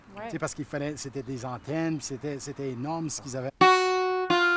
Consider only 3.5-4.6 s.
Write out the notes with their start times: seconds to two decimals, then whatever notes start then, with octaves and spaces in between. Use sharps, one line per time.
3.61 F#4
4.30 F4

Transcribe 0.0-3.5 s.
Ouais. Tu sais, parce qu'il fallait, c'était des antennes, puis c'était, c'était énorme ce qu'ils avaient